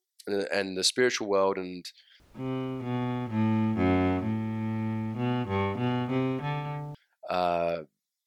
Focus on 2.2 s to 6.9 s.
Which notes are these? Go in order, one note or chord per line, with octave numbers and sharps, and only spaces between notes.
C3
B2
A2
F#2
A2
B2
G2
B2
C3
D3